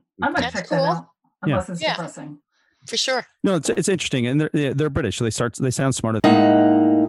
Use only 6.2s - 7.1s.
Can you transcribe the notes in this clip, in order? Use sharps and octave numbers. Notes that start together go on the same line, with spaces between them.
A2 G#3 A#3 D#4 F#5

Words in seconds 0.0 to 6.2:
I might That's check cool. that out. Unless it's Yeah. depressing. For sure. No, it's it's interesting, and they're they're- they're British, so they start they sound smarter